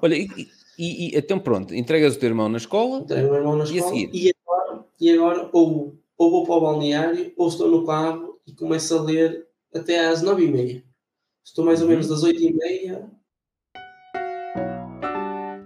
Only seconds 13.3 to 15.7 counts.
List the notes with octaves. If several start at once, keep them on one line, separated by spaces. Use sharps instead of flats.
F#5
F#4 F5
B1 E4 C#5
D4 F#4 E6
G3 A5